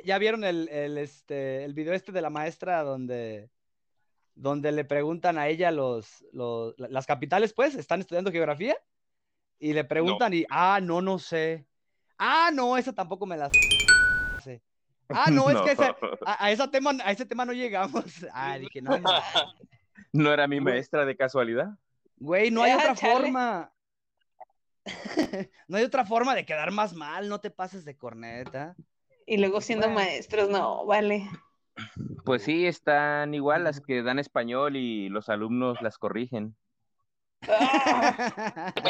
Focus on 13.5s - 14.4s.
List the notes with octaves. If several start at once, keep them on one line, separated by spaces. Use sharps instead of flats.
D#7
D7
G7
D7
F#6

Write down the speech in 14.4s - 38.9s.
sé. Ah, no, es que ese- a, a ese tema, a ese tema no llegamos. Ah, dije, no, no, ¿No era mi maestra de casualidad? güey, no hay Ah, otra chale. forma. no hay otra forma de quedar más mal, no te pases de corneta. Y luego siendo Bueno. maestros, no, vale. Pues sí, están igual las que dan español y los alumnos las corrigen.